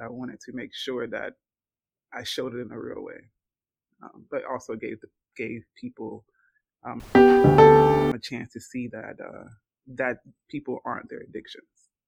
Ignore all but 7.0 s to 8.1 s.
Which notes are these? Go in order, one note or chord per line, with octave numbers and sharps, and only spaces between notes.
B3 G4
D2
A4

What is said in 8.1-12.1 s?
a chance to see that, uh, that people aren't their addictions.